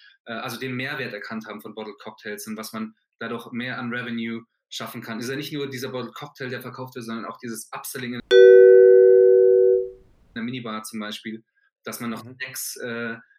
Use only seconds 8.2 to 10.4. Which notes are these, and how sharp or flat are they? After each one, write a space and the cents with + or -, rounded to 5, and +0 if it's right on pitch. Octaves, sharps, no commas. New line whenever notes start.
F#4 +40 B4 -35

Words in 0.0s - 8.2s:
äh, also den Mehrwert erkannt haben von Bottle Cocktails und was man dadurch mehr an Revenue schaffen kann. Ist ja nicht nur dieser Bottle Cocktail, der verkauft wird, sondern auch dieses Upselling in